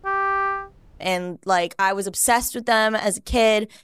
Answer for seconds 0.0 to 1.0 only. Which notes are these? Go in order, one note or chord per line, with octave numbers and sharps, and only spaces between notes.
G4